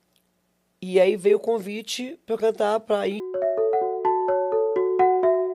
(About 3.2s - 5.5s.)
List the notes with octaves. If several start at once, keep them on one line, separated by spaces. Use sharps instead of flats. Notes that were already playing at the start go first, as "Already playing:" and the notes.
Already playing: F#4
C#5
E5
A4
F#5
F#4
F#4 A5
C#5
A4
F#4
F#4 F#5
F#4 E5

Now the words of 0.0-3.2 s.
E aí veio o convite para eu cantar pra,